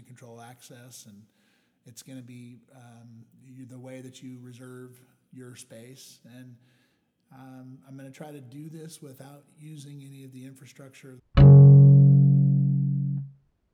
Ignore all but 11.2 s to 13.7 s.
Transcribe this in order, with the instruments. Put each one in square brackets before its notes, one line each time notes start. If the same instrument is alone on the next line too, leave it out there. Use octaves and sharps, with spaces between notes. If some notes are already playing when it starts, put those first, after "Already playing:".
[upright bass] C#3 F#3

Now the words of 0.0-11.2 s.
control access, and it's going to be um, the way that you reserve your space. And um, I'm going to try to do this without using any of the infrastructure of